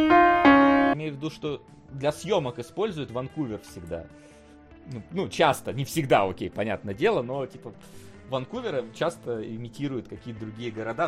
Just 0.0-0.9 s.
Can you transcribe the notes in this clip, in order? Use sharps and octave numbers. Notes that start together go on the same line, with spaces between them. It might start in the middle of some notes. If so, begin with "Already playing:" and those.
Already playing: D#4
F4
C#4